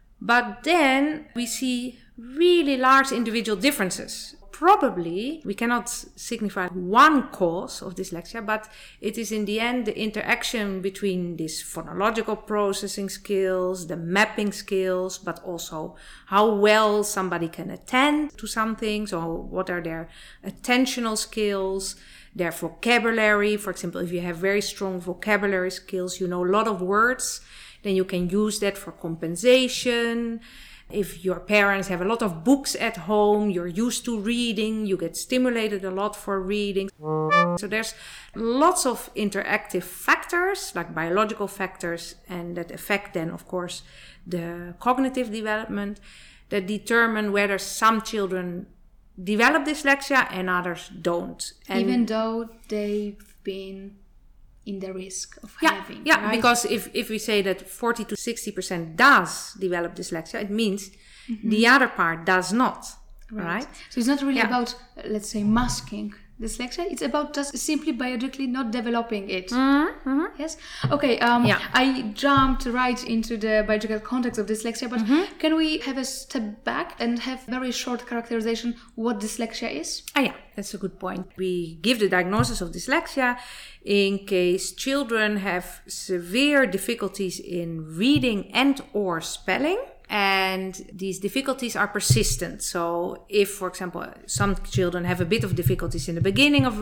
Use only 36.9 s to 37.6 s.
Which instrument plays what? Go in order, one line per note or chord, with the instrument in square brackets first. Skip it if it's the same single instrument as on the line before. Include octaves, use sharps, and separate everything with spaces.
[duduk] D#3
[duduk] F3 [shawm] D5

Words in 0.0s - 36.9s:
But then we see really large individual differences probably we cannot signify one cause of dyslexia, but it is in the end the interaction between these phonological processing skills, the mapping skills, but also how well somebody can attend to something. So, what are their attentional skills? Their vocabulary, for example, if you have very strong vocabulary skills, you know a lot of words, then you can use that for compensation if your parents have a lot of books at home, you're used to reading, you get stimulated a lot for reading.